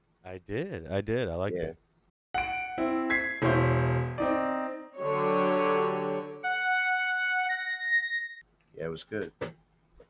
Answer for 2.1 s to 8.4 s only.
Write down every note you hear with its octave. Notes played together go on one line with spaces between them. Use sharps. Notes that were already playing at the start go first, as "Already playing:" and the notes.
F#5 D7
C4 E4
G#6 B6 C7
E1 E4 C5 C#5 C6 G6
C4 D#4 D5
D3 F#3 G4 C#5
F#5
A#6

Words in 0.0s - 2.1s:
I did. I did. I like yeah. it.